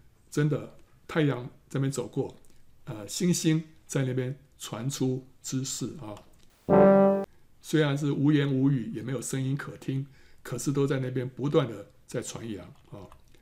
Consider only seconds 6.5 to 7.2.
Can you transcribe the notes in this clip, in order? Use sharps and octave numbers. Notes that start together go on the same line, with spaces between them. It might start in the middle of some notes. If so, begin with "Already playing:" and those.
F2 D3 F#3 G3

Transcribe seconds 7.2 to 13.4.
虽然是无言无语，也没有声音可听，可是都在那边不断的在传扬啊。